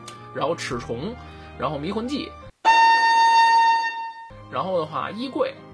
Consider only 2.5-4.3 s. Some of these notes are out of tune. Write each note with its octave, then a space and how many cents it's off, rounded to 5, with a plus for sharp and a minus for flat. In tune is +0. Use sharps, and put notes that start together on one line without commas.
A#5 -35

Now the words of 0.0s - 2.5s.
然后齿虫。然后迷魂记，